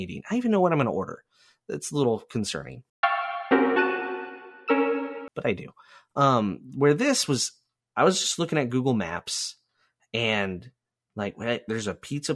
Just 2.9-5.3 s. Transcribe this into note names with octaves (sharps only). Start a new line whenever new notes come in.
F5 G5 C#6 E6 F6 A6
C4 C#4 F#4 G4 A#4
F#4 A5 F#6 D#7 E7
C#4 A#4 E6 E7